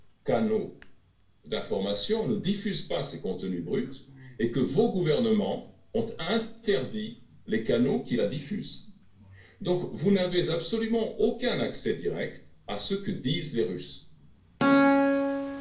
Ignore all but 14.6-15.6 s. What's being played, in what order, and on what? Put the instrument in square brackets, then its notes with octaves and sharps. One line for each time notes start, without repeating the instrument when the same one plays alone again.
[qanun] C#4